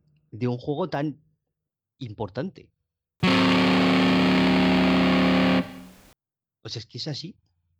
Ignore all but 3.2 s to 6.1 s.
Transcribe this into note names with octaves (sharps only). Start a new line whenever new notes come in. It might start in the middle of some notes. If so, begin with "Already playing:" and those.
F#3 C4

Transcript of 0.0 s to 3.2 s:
de un juego tan importante?